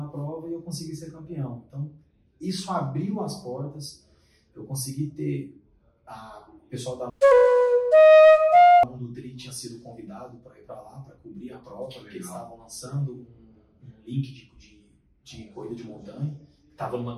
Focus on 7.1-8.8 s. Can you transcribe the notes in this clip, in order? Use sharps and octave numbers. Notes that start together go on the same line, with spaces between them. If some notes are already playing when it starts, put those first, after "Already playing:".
C#5
B4
D#5
F5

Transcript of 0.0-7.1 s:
a prova e eu consegui ser campeão. Então isso abriu as portas, eu consegui ter a, o pessoal da